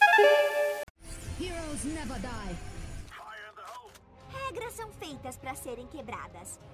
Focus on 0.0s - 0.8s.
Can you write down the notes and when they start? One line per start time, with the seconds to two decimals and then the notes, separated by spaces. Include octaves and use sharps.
0.02 G#5
0.07 F5
0.13 A5
0.18 G#4
0.24 D5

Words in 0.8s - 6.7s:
Heroes never die. Regras são feitas para serem quebradas,